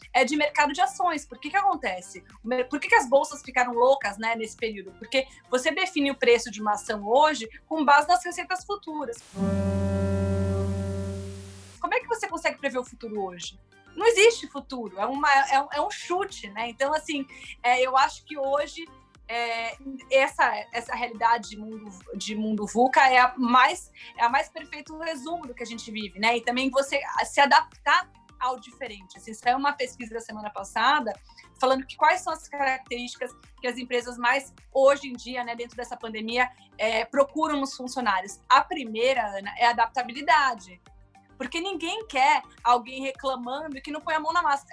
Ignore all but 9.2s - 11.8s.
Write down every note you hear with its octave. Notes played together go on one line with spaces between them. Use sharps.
F#2 G3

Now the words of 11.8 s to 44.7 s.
Como é que você consegue prever o futuro hoje? Não existe futuro, é, uma, é, um, é um chute, né? Então, assim, é, eu acho que hoje é, essa, essa realidade de mundo, de mundo VUCA é a mais é a mais perfeito resumo do que a gente vive, né? E também você se adaptar ao diferente. Assim, saiu uma pesquisa da semana passada falando que quais são as características que as empresas mais hoje em dia, né, dentro dessa pandemia, é, procuram nos funcionários. A primeira, Ana, é adaptabilidade. Porque ninguém quer alguém reclamando que não põe a mão na massa.